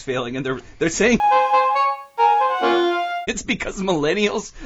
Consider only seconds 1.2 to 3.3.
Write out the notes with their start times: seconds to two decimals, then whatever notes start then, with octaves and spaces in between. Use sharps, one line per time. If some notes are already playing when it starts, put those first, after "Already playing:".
Already playing: G#5
1.32 C5
1.53 C5
1.75 C#5
2.19 A#4 G#5
2.41 C5
2.51 F#5
2.62 A#3 C#4 F4
2.85 F5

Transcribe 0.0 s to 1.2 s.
failing, and they're they're saying